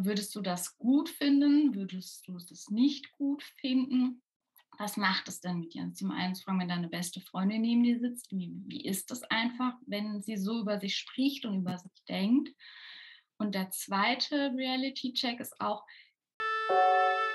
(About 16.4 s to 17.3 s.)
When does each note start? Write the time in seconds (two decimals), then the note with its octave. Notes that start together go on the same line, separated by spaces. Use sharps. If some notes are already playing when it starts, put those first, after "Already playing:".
Already playing: A4
16.69 G4 C#5 F#5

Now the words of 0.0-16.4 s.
würdest du das gut finden? Würdest du es nicht gut finden? Was macht es denn mit dir? Zum einen zu fragen, wenn deine beste Freundin neben dir sitzt, wie, wie ist das einfach, wenn sie so über sich spricht und über sich denkt? Und der zweite Reality-Check ist auch,